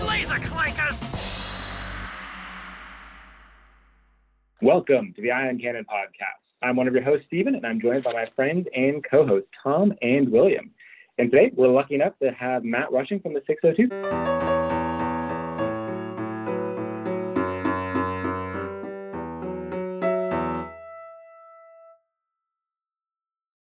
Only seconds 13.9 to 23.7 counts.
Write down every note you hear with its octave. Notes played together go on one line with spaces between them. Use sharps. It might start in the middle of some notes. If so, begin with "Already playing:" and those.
Already playing: G3
D5
E2
C#5
E2
C#5
E2
E2
E2
A2 C#5
F#3
A2
F#3 B4
A2
F#3
F#2
F#2
F#2
F#2
G3
G3
E2
F#3
F#3
F#3 E5
E2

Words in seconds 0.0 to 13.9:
laser clankers! Welcome to the Ion Cannon Podcast. I'm one of your hosts, Stephen, and I'm joined by my friends and co-hosts, Tom and William. And today, we're lucky enough to have Matt Rushing from the 602